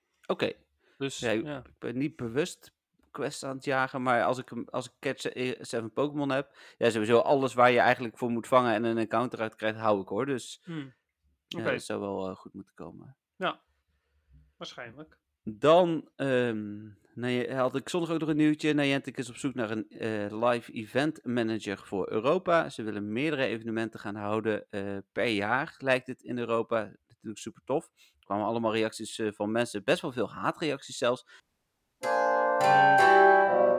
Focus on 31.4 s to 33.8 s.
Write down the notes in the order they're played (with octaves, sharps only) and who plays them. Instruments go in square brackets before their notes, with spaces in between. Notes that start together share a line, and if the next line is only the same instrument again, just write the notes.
[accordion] A#3 D4 C5 [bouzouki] G#4
[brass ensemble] C#3 [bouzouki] G3 A3 [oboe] G5
[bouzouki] E3 G3 E4 [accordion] F#4 E5 G#5 [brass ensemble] G4
[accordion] B2 F3 F#3 [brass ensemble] D5 F5